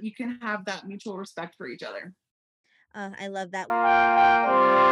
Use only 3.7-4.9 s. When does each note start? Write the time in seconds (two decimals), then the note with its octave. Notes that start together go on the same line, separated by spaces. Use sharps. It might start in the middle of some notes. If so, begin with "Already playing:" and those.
Already playing: A#3 F4
3.84 G5
4.15 G5
4.45 G3 C4 F4 D5